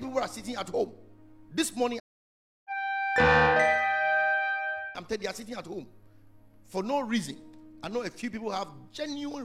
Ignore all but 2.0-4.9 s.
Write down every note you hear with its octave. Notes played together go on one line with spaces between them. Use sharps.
G5
D#2 B4 A6
D#5 B6